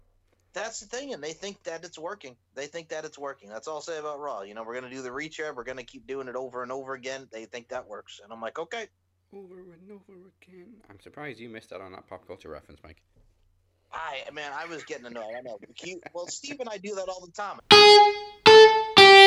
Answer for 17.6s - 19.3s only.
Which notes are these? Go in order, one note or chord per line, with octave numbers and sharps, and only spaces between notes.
G#4
A4
G4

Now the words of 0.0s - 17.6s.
That's the thing, and they think that it's working. They think that it's working. That's all I'll say about Raw. You know, we're gonna do the retread. We're gonna keep doing it over and over again. They think that works, and I'm like, okay. Over and over again. I'm surprised you missed out on that pop culture reference, Mike. I man, I was getting annoyed. I know. But keep- well, Steve and I do that all the time.